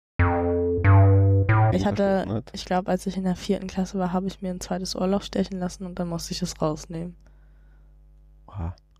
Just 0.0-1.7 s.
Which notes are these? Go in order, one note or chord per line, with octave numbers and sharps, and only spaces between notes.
F2
G2
A2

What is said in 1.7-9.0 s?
ich hatte, ich glaube, als ich in der vierten Klasse war, habe ich mir ein zweites Ohrloch stechen lassen und dann musste ich es rausnehmen. Aha.